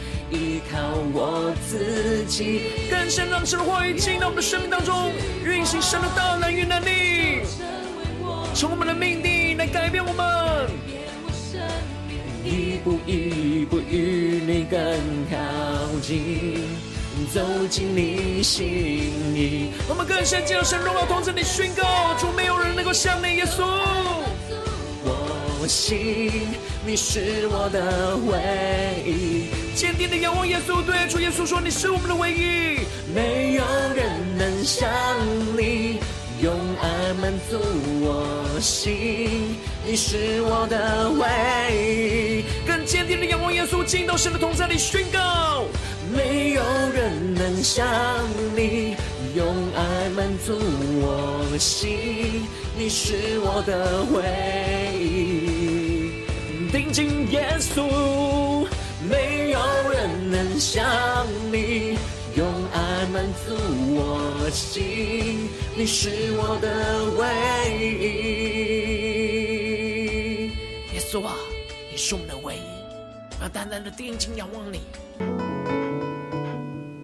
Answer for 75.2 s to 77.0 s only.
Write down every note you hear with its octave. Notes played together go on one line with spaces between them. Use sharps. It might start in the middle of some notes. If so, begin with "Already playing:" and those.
Already playing: F#2 A3 A4
B3
B4
C#3
B4
C#4 A4
D3
B4
D3
D3 B4
B3
D3